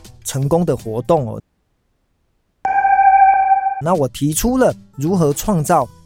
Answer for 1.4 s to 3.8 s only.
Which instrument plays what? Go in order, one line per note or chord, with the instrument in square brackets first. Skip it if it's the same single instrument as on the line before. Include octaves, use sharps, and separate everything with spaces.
[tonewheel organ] G5